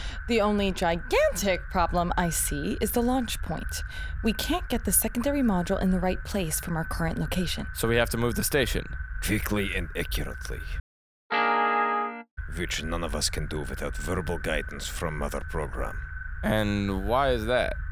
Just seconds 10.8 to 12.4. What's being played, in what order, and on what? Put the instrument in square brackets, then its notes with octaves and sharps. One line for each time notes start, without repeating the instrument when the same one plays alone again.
[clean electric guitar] A#3 D4 [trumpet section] D#4 A#4 G#5 [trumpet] G#4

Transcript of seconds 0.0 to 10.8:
the only gigantic problem I see is the launch point. We can't get the secondary module in the right place from our current location. So we have to move the station. Quickly and accurately,